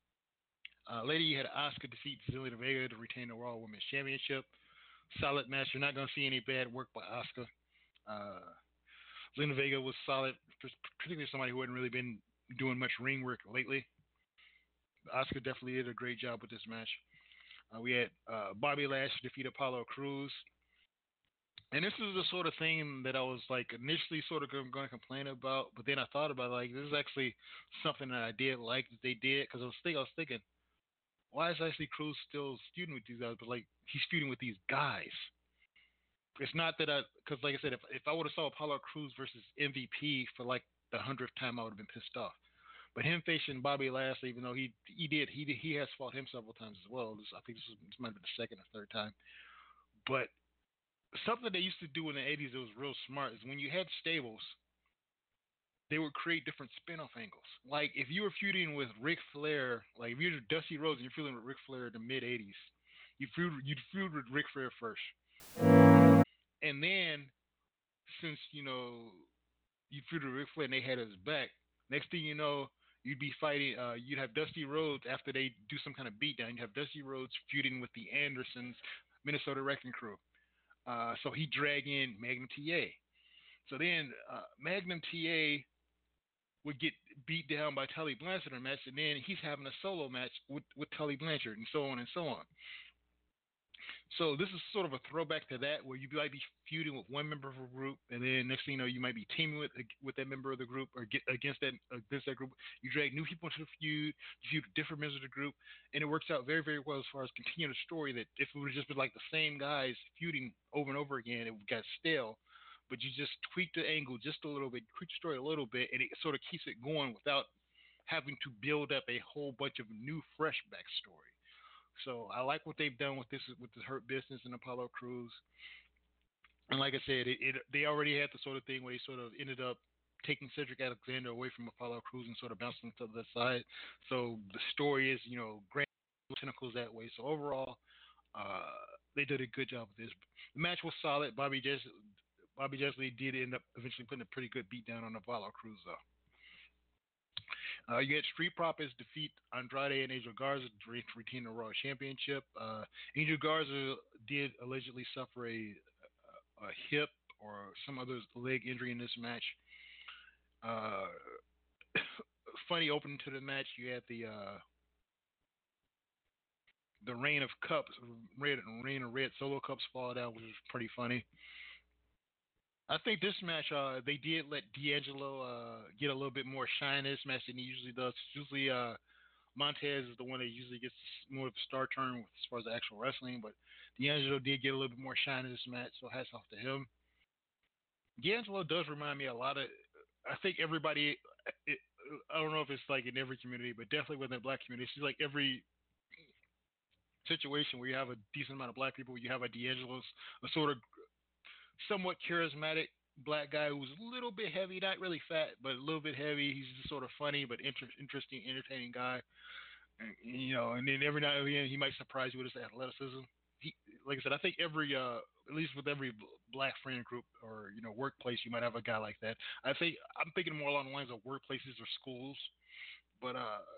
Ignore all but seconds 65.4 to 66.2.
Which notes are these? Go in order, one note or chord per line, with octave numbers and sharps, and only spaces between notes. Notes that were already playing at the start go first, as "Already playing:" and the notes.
G#2 E3 A#3 C#4